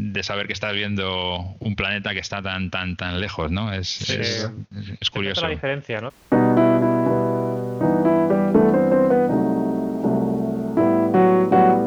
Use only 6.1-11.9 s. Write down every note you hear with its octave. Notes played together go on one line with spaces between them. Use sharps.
B2 G3 B3 D#4
E4
E4
B2 G3 B3
G2 E3 B3 D#4
E4
G3 G4
G2 E3 A3 B3 A4
C4 C5
C4 C5
B3 B4
C2 C3 F#3 A3 D#4
C2 C3 F#3 A3
A2 G3 B3 E4
F#3 F#4
A2 F#3 G3 B3 F#4